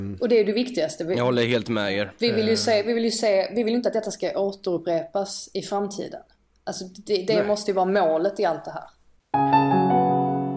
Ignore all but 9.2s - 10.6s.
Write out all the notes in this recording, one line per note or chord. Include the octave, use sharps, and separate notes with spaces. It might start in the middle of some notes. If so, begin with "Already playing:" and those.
C#3 G#5
C#3 A5
F#3 G#5
B3 F#5
C#3
C#3